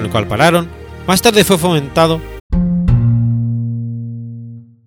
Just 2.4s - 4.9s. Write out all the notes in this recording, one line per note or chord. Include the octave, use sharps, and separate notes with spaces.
F3
A#2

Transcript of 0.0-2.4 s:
en el cual pararon, más tarde fue fomentado